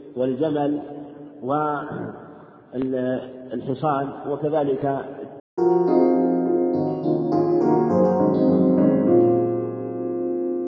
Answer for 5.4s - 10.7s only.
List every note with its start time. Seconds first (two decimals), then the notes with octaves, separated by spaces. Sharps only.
5.58 F3 F#4 A#4
5.86 C4 D#4 F4 F#4 G#4
6.15 F3
6.45 C4 F4 G#4
6.73 D#2 D#4 F#4
7.03 D#3 A#3 C#4 F4
7.32 D#2 F4 G#4
7.61 D#3 A#3 F#4 A#4
7.90 F#2 G#4 C5
8.04 F#4 A#4
8.19 D#3 G#3 C#4
8.34 C4 D#4
8.48 F#2
8.77 D#3 G#3 C#4
9.07 A#2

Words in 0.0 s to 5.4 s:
والجمل والحصان وكذلك